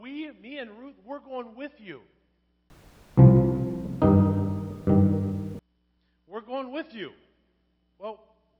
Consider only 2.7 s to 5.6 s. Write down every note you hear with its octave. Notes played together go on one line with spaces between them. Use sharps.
C2 C3 F3
G2 D#3 D#4
G2 D#3